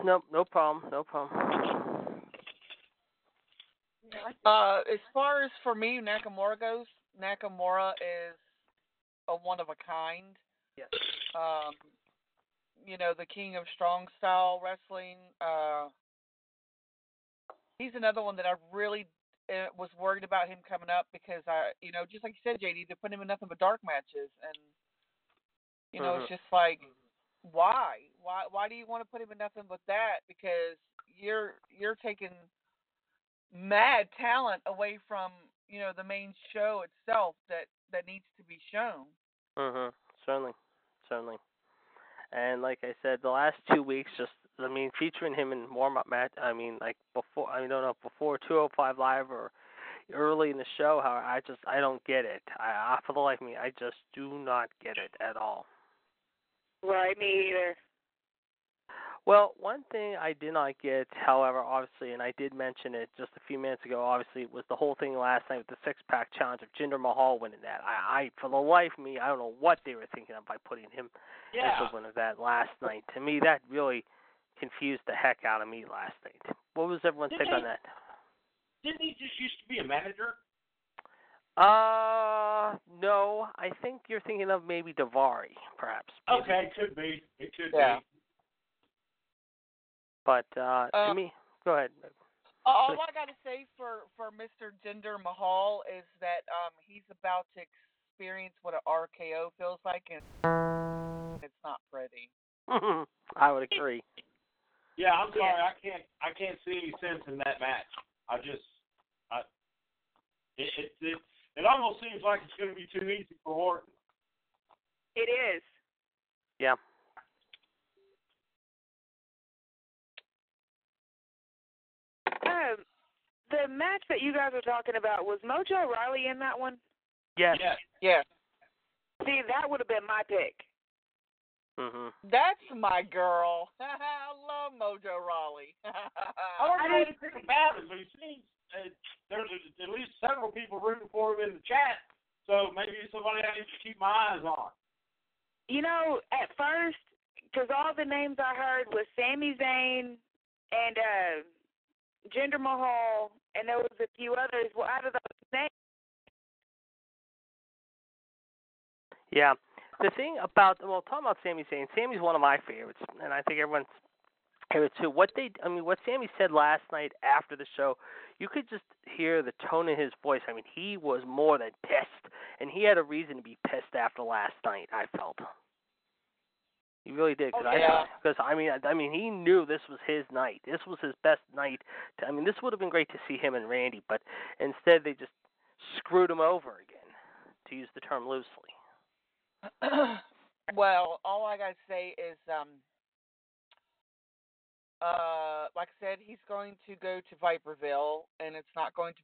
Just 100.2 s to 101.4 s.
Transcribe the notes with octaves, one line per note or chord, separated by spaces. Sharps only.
E3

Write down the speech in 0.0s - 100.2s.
No, no problem. No problem. Uh, as far as for me, Nakamura goes, Nakamura is a one of a kind. Yes. Um, you know, the king of strong style wrestling. Uh, he's another one that I really uh, was worried about him coming up because I, you know, just like you said, JD, they put him in nothing but dark matches, and you know, Mhm. it's just like, why, why, why do you want to put him in nothing but that? Because you're you're taking mad talent away from you know the main show itself that that needs to be shown. Mhm. Certainly. Certainly. And like I said, the last two weeks, just I mean, featuring him in warm up match. I mean, like before. I don't know before 205 live or early in the show. How I just I don't get it. I, I for the life of me, I just do not get it at all. Right, me either. Well, one thing I did not get, however, obviously, and I did mention it just a few minutes ago, obviously, was the whole thing last night with the six pack challenge of Jinder Mahal winning that. I, I for the life of me, I don't know what they were thinking of by putting him Yeah. as the winner of that last night. To me, that really confused the heck out of me last night. What was everyone's Did take they- on that? Didn't he just used to be a manager? Uh, no, I think you're thinking of maybe Davari, perhaps. maybe. Okay, it could be. It could Yeah. be. But uh, to Uh, me, go ahead. All I got to say for for Mr. Jinder Mahal is that um he's about to experience what an RKO feels like, and